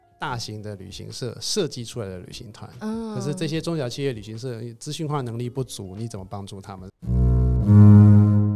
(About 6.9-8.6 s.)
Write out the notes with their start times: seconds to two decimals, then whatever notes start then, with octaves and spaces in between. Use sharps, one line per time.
7.06 B1
7.64 G#2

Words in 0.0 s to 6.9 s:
大型的旅行社设计出来的旅行团。嗯。可是这些中小企业旅行社资讯化能力不足，你怎么帮助他们？